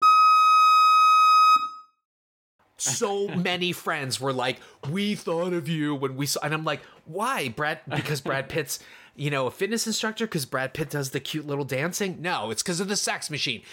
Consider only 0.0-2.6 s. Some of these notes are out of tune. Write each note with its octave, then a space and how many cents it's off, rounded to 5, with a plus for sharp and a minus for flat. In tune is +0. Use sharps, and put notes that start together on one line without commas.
D#6 +30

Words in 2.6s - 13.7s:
so many friends were like, "We thought of you when we saw," it. and I'm like, "Why, Brad? Because Brad Pitt's." You know, a fitness instructor because Brad Pitt does the cute little dancing? No, it's because of the sex machine.